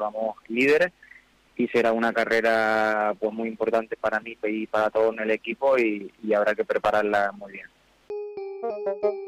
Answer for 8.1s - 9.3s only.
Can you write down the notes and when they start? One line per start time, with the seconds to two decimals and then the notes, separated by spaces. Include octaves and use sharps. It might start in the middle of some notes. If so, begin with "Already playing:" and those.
Already playing: G#4
8.37 G4
8.63 A#3
8.70 G#3 G#4
8.86 G3
9.03 G#3 G4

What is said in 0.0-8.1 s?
vamos líderes y será una carrera pues muy importante para mí y para todo en el equipo y, habrá que prepararla muy bien.